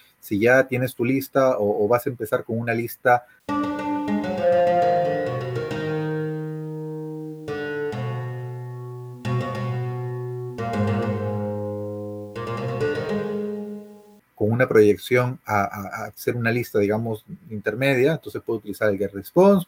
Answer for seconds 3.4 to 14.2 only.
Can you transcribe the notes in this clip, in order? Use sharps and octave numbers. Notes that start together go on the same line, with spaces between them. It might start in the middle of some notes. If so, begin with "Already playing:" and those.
D4
D4
D4
G#3
F#3
F3
F3
F3
D#3
D3
B2
B2
D#3
D#3
D3
B2
B2
B2
B2
A#2
G#2
A#2
G#2
A#2
A#2
B2
B2
D3
D#3
G#3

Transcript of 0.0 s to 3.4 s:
si ya tienes tu lista o, vas a empezar con una lista,